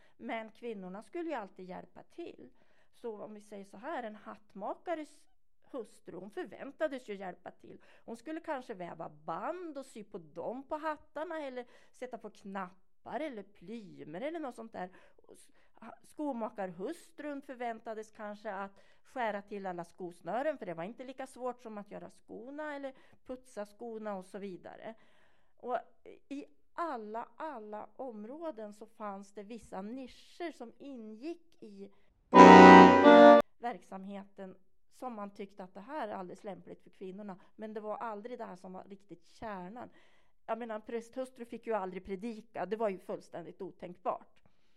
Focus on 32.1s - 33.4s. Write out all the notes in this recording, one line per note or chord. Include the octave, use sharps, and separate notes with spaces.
F#2 F#3 B3 D#4 G4 B5
A#3 D4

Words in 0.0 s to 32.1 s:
Men kvinnorna skulle ju alltid hjälpa till. Så om vi säger så här, en hattmakares hustru, hon förväntades ju hjälpa till. Hon skulle kanske väva band och sy på dem på hattarna eller sätta på knappar lappar eller plymer eller något sånt där. Skomakarhustrun förväntades kanske att skära till alla skosnören, för det var inte lika svårt som att göra skorna eller putsa skorna och så vidare. Och I alla, alla områden så fanns det vissa nischer som ingick i